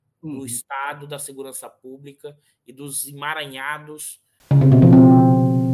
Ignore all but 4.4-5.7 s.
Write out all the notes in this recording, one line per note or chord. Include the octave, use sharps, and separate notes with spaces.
C#3
C3
B2
F3
C4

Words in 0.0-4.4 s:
do uhum. estado da segurança pública e dos emaranhados